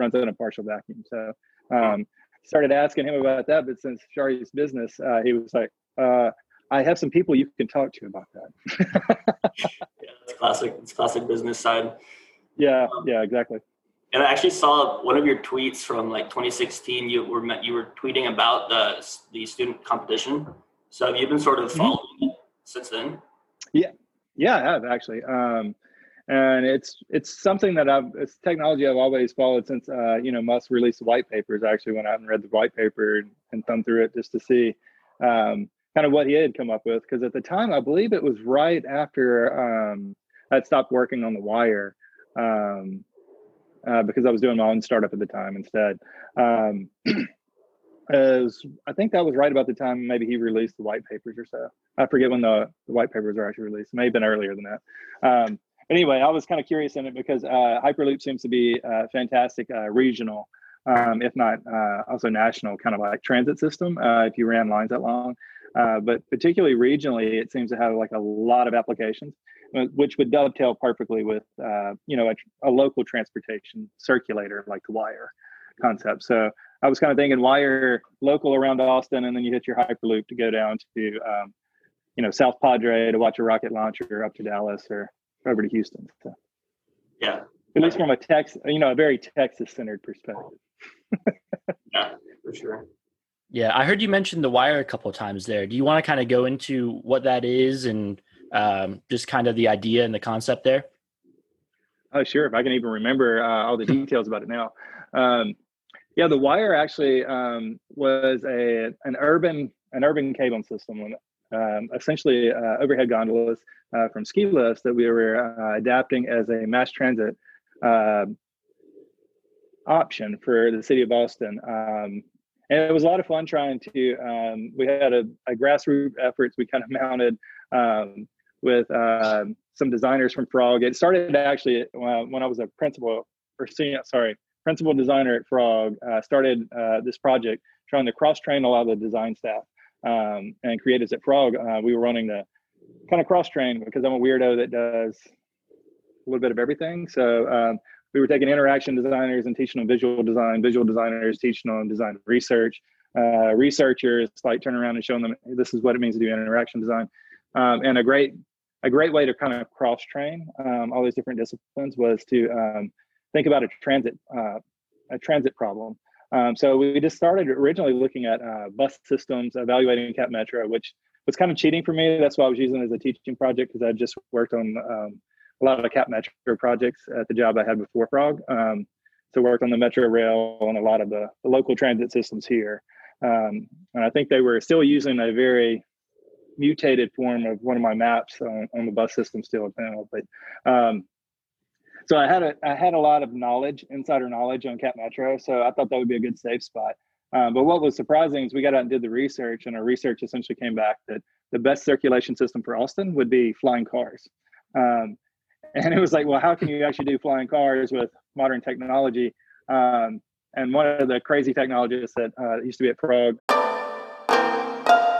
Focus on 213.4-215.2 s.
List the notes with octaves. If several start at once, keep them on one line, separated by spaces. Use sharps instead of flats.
A3 B4 D5
E3 A#3 C4
D#5 F5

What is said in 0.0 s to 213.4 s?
runs in a partial vacuum. So um, started asking him about that, but since Shari's business, uh, he was like, I have some people you can talk to about that. yeah, it's classic. It's classic business side. Yeah, yeah, exactly. And I actually saw one of your tweets from like 2016. You were you were tweeting about the the student competition. So have you been sort of mm-hmm. following mm-hmm. it since then? Yeah, yeah, I have actually. Um, and it's it's something that I've it's technology I've always followed since uh, you know Musk released the white papers. I actually went out and read the white paper and, and thumbed through it just to see um, kind of what he had come up with. Because at the time, I believe it was right after um, I'd stopped working on the wire um, uh, because I was doing my own startup at the time instead. Um, as I think that was right about the time maybe he released the white papers or so. I forget when the, the white papers are actually released. It may have been earlier than that. Um, anyway, I was kind of curious in it because uh, Hyperloop seems to be a fantastic uh, regional, um, if not uh, also national, kind of like transit system. Uh, if you ran lines that long, uh, but particularly regionally, it seems to have like a lot of applications. Uh, which would dovetail perfectly with uh, you know a, a, local transportation circulator like the wire concept. So i was kind of thinking wire local around austin and then you hit your hyperloop to go down to um, you know south padre to watch a rocket launcher up to dallas or over to houston so, yeah. At least from a texas you know a very texas centered perspective. Yeah for sure. Yeah i heard you mention the wire a couple of times there. Do you want to kind of go into what that is and um, just kind of the idea and the concept there? Oh, sure. If I can even remember uh, all the details about it now. Um, yeah, the wire actually um, was a an urban an urban cabling system, um, essentially uh, overhead gondolas uh, from ski lifts that we were uh, adapting as a mass transit uh, option for the city of Austin. Um, and it was a lot of fun trying to. Um, we had a, a grassroots efforts. We kind of mounted um, with uh, some designers from Frog. It started actually uh, when I was a principal or senior, sorry, principal designer at Frog. Uh, started uh, this project trying to cross train a lot of the design staff um, and creators at Frog. Uh, we were running the kind of cross train because I'm a weirdo that does a little bit of everything. So um, we were taking interaction designers and teaching them visual design, visual designers teaching them design research, uh, researchers like turn around and showing them this is what it means to do interaction design. Um, and a great a great way to kind of cross train um, all these different disciplines was to um, think about a transit uh, a transit problem. Um, so we just started originally looking at uh, bus systems, evaluating Cap Metro, which was kind of cheating for me. That's why I was using it as a teaching project because I just worked on um, a lot of cap metro projects at the job I had before Frog. Um, so worked on the metro rail and a lot of the, the local transit systems here. Um, and I think they were still using a very mutated form of one of my maps on, on the bus system still now. But um, so I had a I had a lot of knowledge, insider knowledge on Cap Metro. So I thought that would be a good safe spot. Um, but what was surprising is we got out and did the research, and our research essentially came back that the best circulation system for Austin would be flying cars. Um, and it was like, well, how can you actually do flying cars with modern technology? Um, and one of the crazy technologists that uh, used to be at Frog,